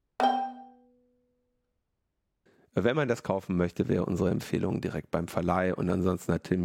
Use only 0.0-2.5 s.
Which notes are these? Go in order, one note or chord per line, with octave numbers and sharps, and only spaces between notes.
B3 G5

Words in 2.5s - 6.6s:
wenn man das kaufen möchte, wäre unsere Empfehlung direkt beim Verleih und ansonsten hat Tim